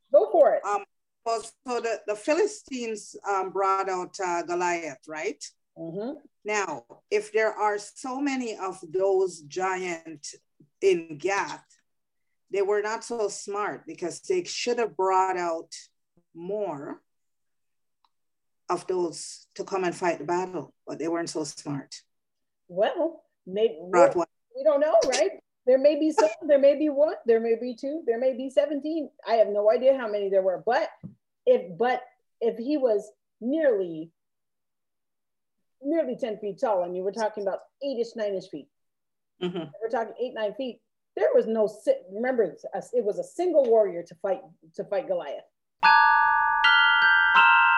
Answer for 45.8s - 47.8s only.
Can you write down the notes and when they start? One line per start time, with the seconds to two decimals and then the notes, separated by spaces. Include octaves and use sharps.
45.83 A5 A#5 D6 F#6 G#6 D#7
46.64 F6 F#6 B6 F7 G7
47.02 G6
47.35 A#5 C6 E6 F6 E7 F7